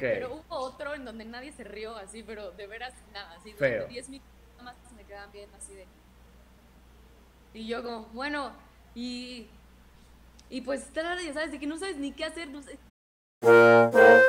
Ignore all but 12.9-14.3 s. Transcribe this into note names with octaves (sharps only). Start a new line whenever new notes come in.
A#2 A#4
A2 A#3 C5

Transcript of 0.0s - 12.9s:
Pero hubo otro en donde nadie se rió así, pero de veras nada, así Feo. durante 10 minutos nada más me quedaban bien así de... Y yo como, bueno, y... Y pues, tal, ya sabes, de que no sabes ni qué hacer, no